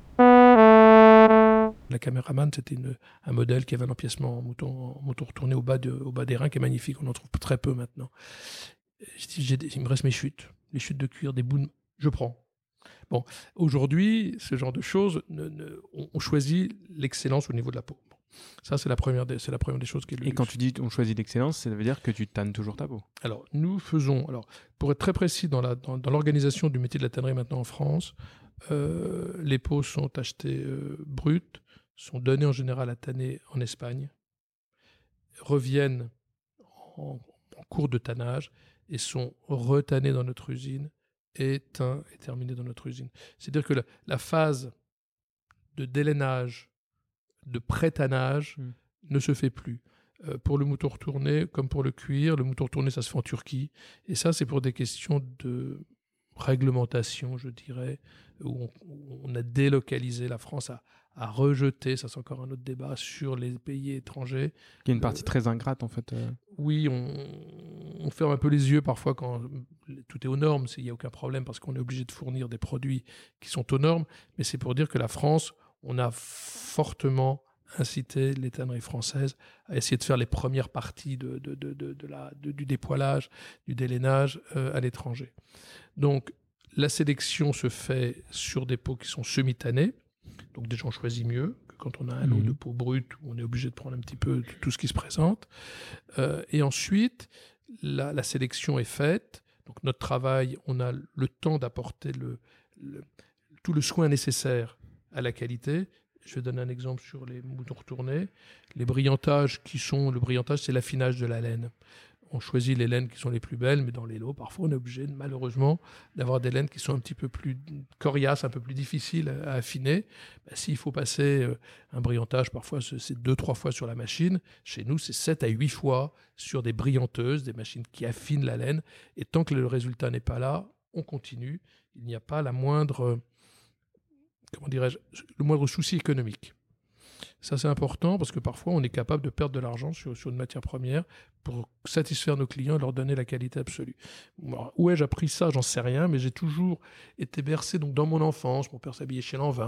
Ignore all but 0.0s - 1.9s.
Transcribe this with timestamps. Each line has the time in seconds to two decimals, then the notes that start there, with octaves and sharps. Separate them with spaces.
0.19 B3
0.56 A3
1.28 A3